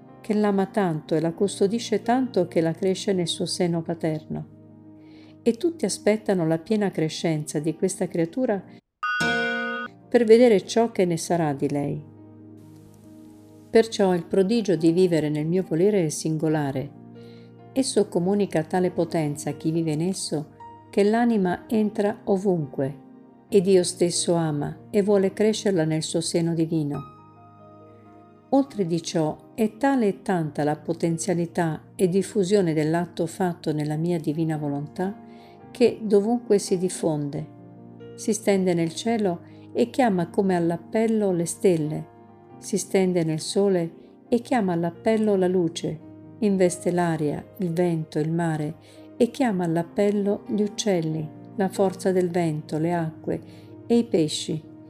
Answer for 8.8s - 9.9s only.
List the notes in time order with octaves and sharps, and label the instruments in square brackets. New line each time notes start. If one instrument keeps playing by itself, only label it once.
[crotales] D#6 F#6
[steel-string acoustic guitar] A#3 A#4 C5